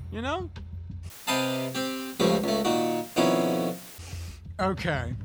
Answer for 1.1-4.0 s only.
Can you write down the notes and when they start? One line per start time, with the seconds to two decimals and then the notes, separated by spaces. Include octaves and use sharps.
1.27 C3 G4 B4 D#5 F5 A5
1.75 C4 G4
2.20 C#2 G2 F3 G3 A3
2.44 C#2 A3
2.65 A#2 D#3 F#4
3.16 F2 B2 D#3 C#4 E4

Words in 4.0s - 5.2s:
Okay.